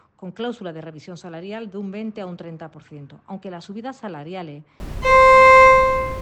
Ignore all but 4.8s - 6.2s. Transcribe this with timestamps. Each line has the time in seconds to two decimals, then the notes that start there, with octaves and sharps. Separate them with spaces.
5.04 C5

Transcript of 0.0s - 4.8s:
con cláusula de revisión salarial de un 20 a un 30%, aunque las subidas salariales,